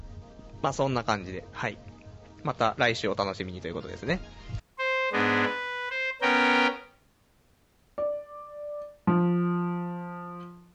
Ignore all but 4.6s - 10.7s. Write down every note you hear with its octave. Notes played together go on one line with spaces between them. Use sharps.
C5
G#2 G#3 B3 D4
B4
C5
B3 C#4 A#4 G5
D5
F3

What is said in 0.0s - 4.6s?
まあ、そんな感じで、はい。また来週お楽しみにということですね。